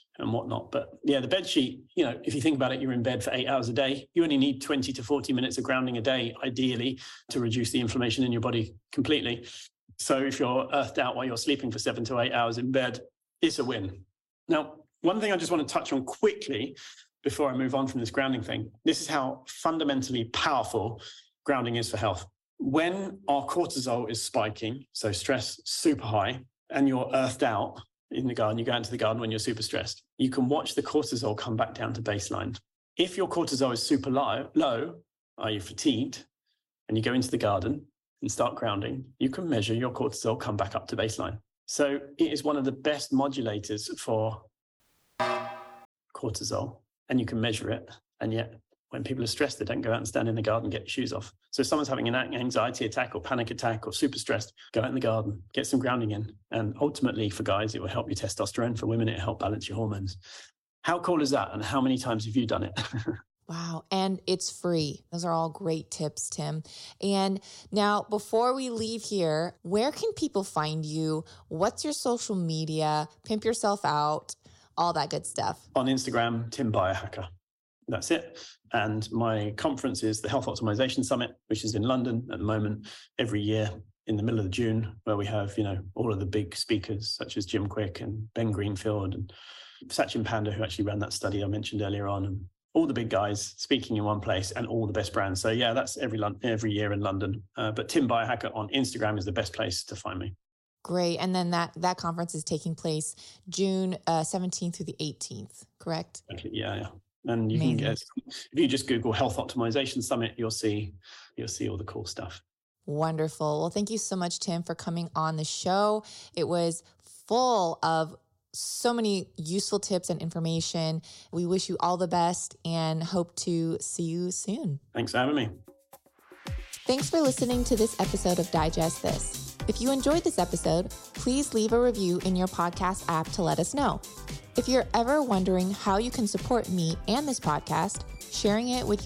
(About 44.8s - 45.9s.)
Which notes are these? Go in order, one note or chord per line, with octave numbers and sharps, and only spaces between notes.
A#2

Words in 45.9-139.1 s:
cortisol, and you can measure it. And yet when people are stressed, they don't go out and stand in the garden and get your shoes off. So if someone's having an anxiety attack or panic attack or super stressed, go out in the garden, get some grounding in. And ultimately for guys, it will help your testosterone. For women, it help balance your hormones. How cool is that? And how many times have you done it? Wow. And it's free. Those are all great tips, Tim. And now, before we leave here, where can people find you? What's your social media? Pimp yourself out, all that good stuff. On Instagram, Tim Biohacker that's it. And my conference is the Health Optimization Summit, which is in London at the moment every year in the middle of June, where we have, you know, all of the big speakers such as Jim Kwik and Ben Greenfield and Sachin Panda, who actually ran that study I mentioned earlier on, and all the big guys speaking in one place and all the best brands. So yeah, that's every every year in London. Uh, but Tim Biohacker on Instagram is the best place to find me. Great. And then that that conference is taking place June uh, 17th through the 18th, correct? Yeah, yeah. And you Amazing. can get if you just Google Health Optimization Summit, you'll see you'll see all the cool stuff. Wonderful. Well, thank you so much, Tim, for coming on the show. It was full of so many useful tips and information. We wish you all the best and hope to see you soon. Thanks for having me. Thanks for listening to this episode of Digest This. If you enjoyed this episode, please leave a review in your podcast app to let us know. If you're ever wondering how you can support me and this podcast, sharing it with